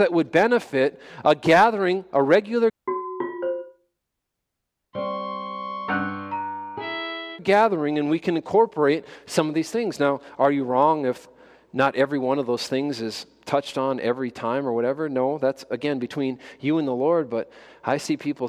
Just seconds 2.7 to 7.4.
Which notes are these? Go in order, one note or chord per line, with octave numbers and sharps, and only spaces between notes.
F#4
F4
C5
G3 C4 C5 C6 C#6
G2 F#5 E6 F#6 G6 F7
A#5
E4 G#4 E5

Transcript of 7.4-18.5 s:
gathering gathering and we can incorporate some of these things. Now, are you wrong if not every one of those things is touched on every time or whatever? No, that's again between you and the Lord, but I see people